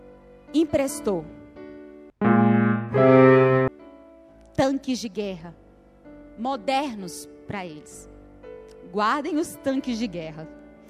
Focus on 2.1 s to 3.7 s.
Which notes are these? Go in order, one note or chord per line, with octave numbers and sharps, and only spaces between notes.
A#2 G#3
C3 G#4 C5 E5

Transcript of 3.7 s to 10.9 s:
Tanques de guerra modernos para eles. Guardem os tanques de guerra.